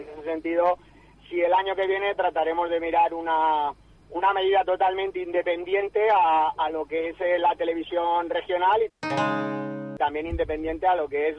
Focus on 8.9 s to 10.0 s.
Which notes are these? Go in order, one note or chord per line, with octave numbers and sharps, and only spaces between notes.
D#4
C#3
G#3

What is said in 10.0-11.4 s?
también independiente a lo que es